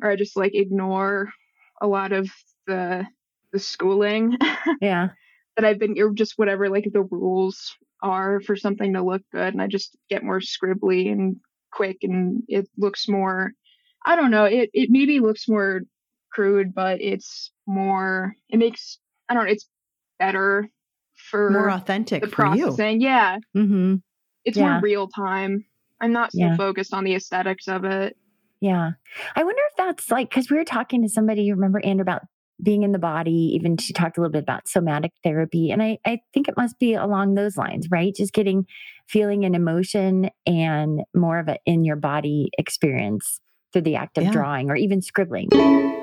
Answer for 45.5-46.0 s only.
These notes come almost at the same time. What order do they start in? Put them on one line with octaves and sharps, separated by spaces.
G#4 C#4 A4 E4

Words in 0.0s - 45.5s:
or I just like ignore a lot of the the schooling. Yeah. that I've been or just whatever like the rules are for something to look good and I just get more scribbly and quick and it looks more I don't know, it it maybe looks more crude, but it's more it makes I don't know, it's better for more authentic the processing. You. Yeah. Mm-hmm it's yeah. more real time. I'm not so yeah. focused on the aesthetics of it. Yeah. I wonder if that's like, because we were talking to somebody, you remember, Andrew, about being in the body. Even she talked a little bit about somatic therapy. And I, I think it must be along those lines, right? Just getting feeling and emotion and more of an in your body experience through the act of yeah. drawing or even scribbling